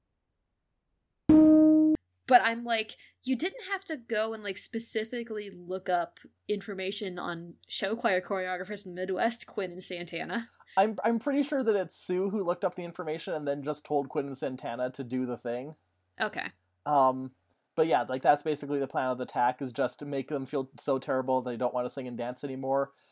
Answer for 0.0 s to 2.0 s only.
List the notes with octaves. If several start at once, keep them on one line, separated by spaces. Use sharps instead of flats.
D#4